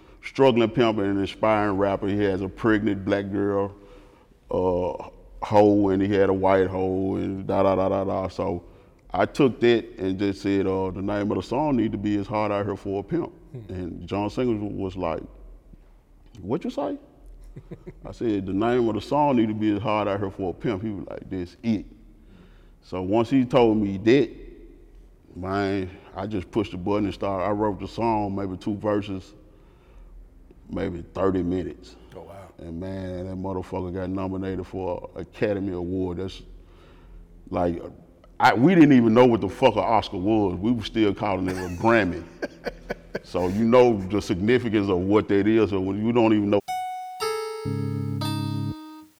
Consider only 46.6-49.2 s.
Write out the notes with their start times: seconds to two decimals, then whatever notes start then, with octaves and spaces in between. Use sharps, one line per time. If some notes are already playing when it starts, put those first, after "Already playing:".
46.68 F#5
47.20 G#4 A4 A#5
47.65 G#2 C#3
48.21 D#4 A5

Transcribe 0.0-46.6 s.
struggling pimp and an inspiring rapper. He has a pregnant black girl, uh, hoe, and he had a white hoe, and da da da da da. So I took that and just said, uh, the name of the song need to be "It's Hard Out Here for a Pimp." And John Singleton was like, "What you say?" I said, "The name of the song need to be as Hard Out Here for a Pimp." He was like, "This it." So once he told me that, man, I just pushed the button and started. I wrote the song, maybe two verses, maybe 30 minutes. Oh wow. And man, that motherfucker got nominated for an Academy Award. That's like, I, we didn't even know what the fuck an Oscar was. We were still calling it a Grammy. So you know the significance of what that is, or when you don't even know